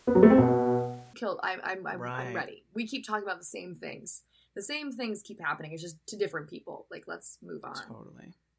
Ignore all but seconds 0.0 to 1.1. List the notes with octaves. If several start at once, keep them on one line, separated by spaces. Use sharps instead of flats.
B3
F#3
A3
C4
B2